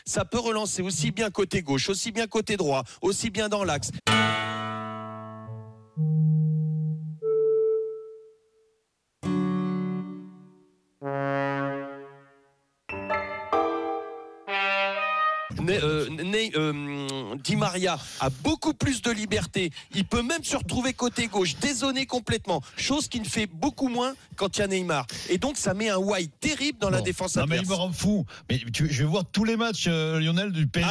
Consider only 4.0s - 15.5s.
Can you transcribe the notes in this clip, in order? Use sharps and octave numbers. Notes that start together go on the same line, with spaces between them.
A2 F#5
D#3
A4
D3 F#3
C#3
G2 E7
D5 D#5 A5 E6 C7
E4 G#4 A#4 F#5 G5 D6
G3
D#5